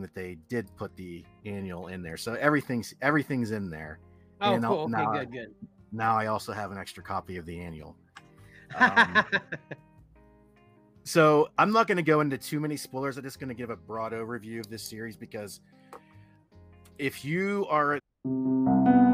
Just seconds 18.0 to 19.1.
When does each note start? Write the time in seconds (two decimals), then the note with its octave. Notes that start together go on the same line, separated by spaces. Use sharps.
18.25 C3
18.45 C3
18.66 C2
18.86 B3